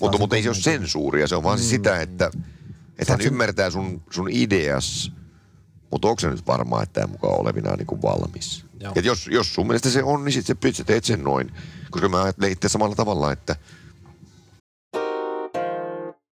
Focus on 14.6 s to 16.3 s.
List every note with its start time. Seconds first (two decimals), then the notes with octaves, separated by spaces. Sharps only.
14.93 C4 D#4 F#4 G4 A#4
15.54 D#3 F3 G#3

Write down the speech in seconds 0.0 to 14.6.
Mutta, mutta ei se ole sensuuria, se on vaan mm. sitä, että, että hän sen- ymmärtää sun, sun ideas, mutta onko se nyt varmaa, että tämä mukaan olevinaan niin kuin valmis? Joo. Et jos, jos sun mielestä se on, niin sitten sä teet sen noin. Koska mä ajattelen itse samalla tavalla, että